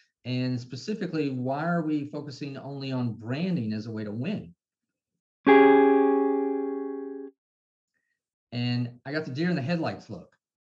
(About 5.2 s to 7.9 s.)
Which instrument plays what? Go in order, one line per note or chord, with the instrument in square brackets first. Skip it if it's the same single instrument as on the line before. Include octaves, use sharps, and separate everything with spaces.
[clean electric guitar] C#4 G4 G#4